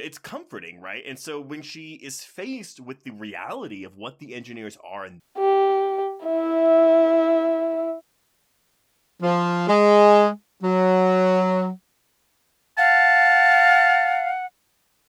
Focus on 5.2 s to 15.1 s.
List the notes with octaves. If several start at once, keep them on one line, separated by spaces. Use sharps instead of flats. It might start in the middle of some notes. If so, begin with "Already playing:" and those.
G4
E4 E5
F3
G#3
F#3
F5 F#5 A5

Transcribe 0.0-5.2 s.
It's comforting, right? And so when she is faced with the reality of what the engineers are in